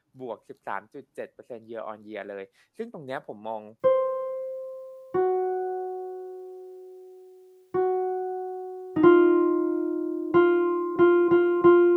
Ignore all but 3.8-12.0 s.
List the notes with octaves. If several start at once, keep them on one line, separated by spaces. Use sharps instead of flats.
C5
F#4
F#4
D#4
F4
F4
F4
F4
F4